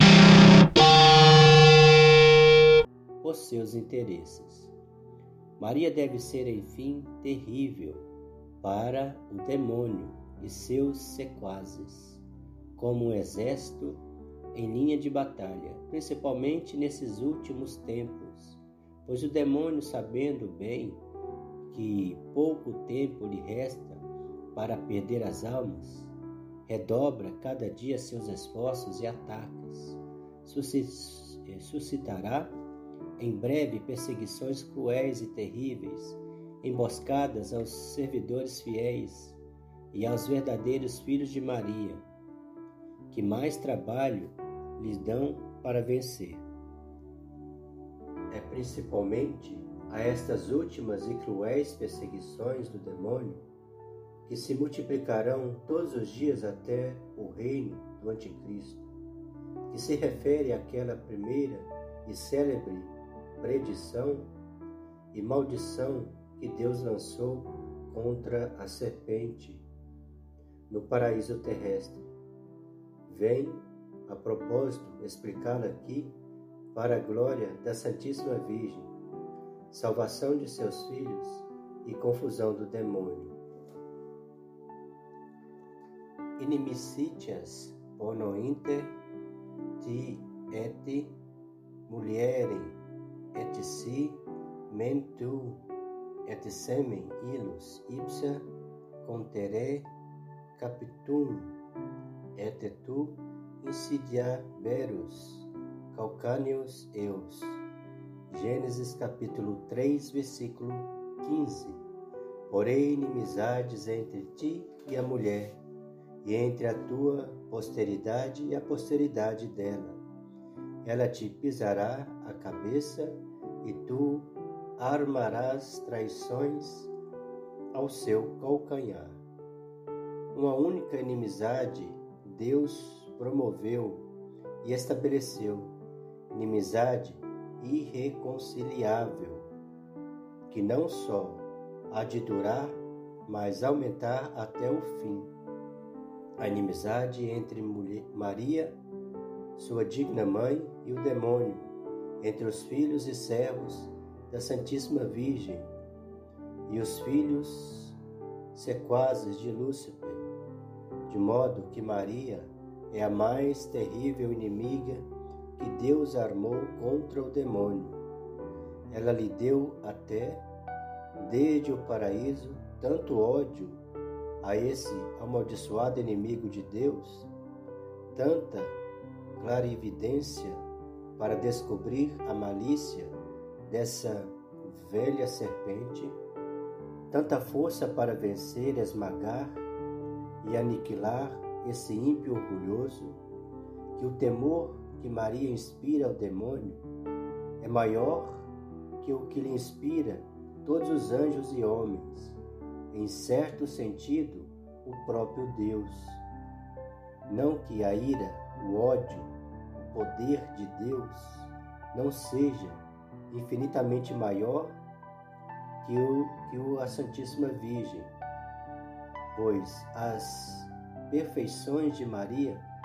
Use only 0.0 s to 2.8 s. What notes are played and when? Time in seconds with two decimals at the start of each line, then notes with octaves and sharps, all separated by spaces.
0.01 E3 G3
0.77 A#4 G5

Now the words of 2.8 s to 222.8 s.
por seus interesses. Maria deve ser, enfim, terrível para o demônio e seus sequazes, como um exército em linha de batalha, principalmente nesses últimos tempos, pois o demônio, sabendo bem que pouco tempo lhe resta para perder as almas, redobra cada dia seus esforços e ataques. Eh, suscitará em breve perseguições cruéis e terríveis, emboscadas aos servidores fiéis e aos verdadeiros filhos de Maria, que mais trabalho lhes dão para vencer. É principalmente a estas últimas e cruéis perseguições do demônio que se multiplicarão todos os dias até o reino do Anticristo, que se refere àquela primeira e célebre predição e maldição que Deus lançou contra a serpente no paraíso terrestre. Vem, a propósito, explicá-la aqui para a glória da Santíssima Virgem, salvação de seus filhos e confusão do demônio. Inimicitias pono inter ti et mulierem et si mentu et semen ilus ipsa contere capitum et tu insidiaberus calcáneos eus. Gênesis capítulo 3, versículo 15. Porém inimizades entre ti e a mulher, e entre a tua posteridade e a posteridade dela. Ela te pisará a cabeça, e tu armarás traições ao seu calcanhar. Uma única inimizade Deus promoveu e estabeleceu, inimizade irreconciliável, que não só há de durar, mas aumentar até o fim. A inimizade entre Maria sua digna mãe, e o demônio, entre os filhos e servos da Santíssima Virgem, e os filhos sequazes de Lúcifer, de modo que Maria é a mais terrível inimiga que Deus armou contra o demônio. Ela lhe deu até, desde o paraíso, tanto ódio a esse amaldiçoado inimigo de Deus, tanta clarividência para descobrir a malícia dessa velha serpente, tanta força para vencer, esmagar e aniquilar esse ímpio orgulhoso, que o temor que Maria inspira ao demônio é maior que o que lhe inspira todos os anjos e homens, em certo sentido, o próprio Deus. Não que a ira, o ódio, o poder de Deus não seja infinitamente maior que o que o a Santíssima Virgem, pois as perfeições de Maria